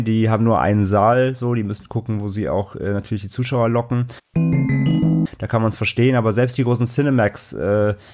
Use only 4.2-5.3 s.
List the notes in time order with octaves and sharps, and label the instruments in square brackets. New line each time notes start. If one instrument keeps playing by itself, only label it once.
[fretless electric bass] E3 [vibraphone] C4
[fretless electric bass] C#3 [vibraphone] A3
[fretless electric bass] C#3 [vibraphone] G#3
[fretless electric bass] E3 [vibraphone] D#4
[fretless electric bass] E3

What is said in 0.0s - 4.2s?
Die haben nur einen Saal, so, die müssen gucken, wo sie auch äh, natürlich die Zuschauer locken.